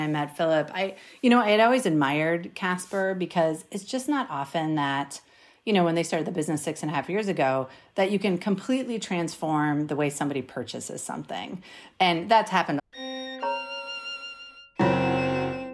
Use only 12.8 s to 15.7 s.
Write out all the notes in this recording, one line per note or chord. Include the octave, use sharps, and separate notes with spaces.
C4 A#6
C#5 A#5 F6
F#1 F#3 C4 E4 F4 C#5 E7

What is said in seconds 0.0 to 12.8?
I met Philip. I, you know, I had always admired Casper because it's just not often that, you know, when they started the business six and a half years ago, that you can completely transform the way somebody purchases something. And that's happened